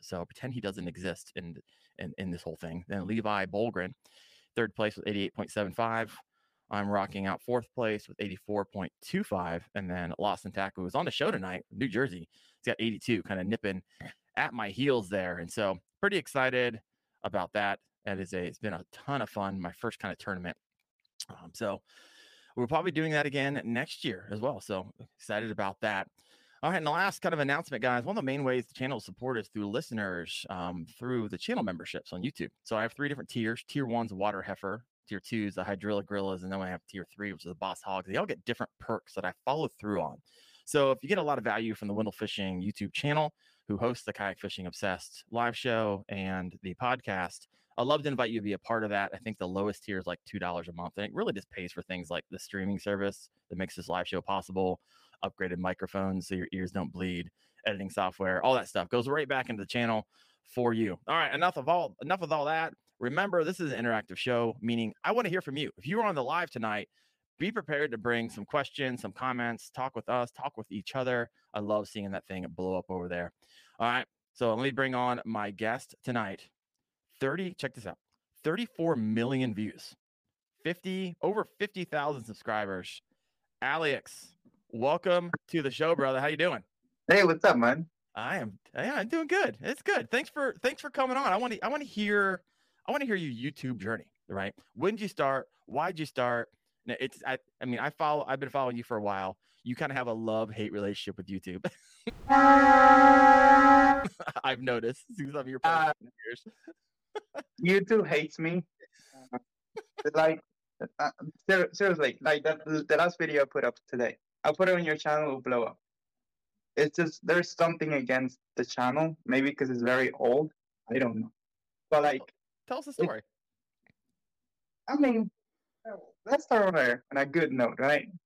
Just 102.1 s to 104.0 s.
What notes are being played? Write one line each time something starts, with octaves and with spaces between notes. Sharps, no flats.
C4 C#4